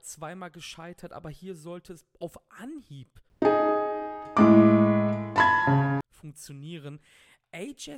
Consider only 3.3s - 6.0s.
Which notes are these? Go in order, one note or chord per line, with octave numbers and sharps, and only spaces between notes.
D#4 G#4
A2 G#3 D6
A5 B5 G#6
C#3